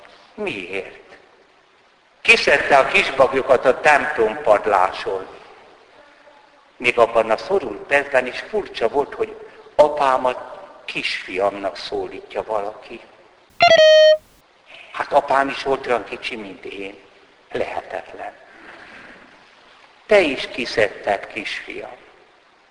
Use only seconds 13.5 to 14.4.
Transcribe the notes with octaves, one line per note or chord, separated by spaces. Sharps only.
F5
E5
D#5